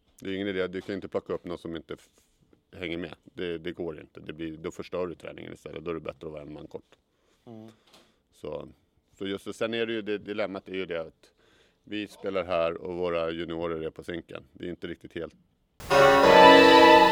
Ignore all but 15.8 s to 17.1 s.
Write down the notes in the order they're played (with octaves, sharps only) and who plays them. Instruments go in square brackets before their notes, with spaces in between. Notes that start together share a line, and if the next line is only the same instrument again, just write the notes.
[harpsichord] C#3 [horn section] G3 F#4
[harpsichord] F#2 [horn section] E4 B4 [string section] D#5 A5 B5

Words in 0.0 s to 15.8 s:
Det är ingen idé, du kan inte plocka upp någon som inte hänger med. Det, det går inte. Det blir, då förstör du träningen istället. Då är det bättre att vara en man kort. Mm. Så, så just det. Sen är det ju det dilemmat är ju det att vi spelar här och våra juniorer är på sinken. Det är inte riktigt helt,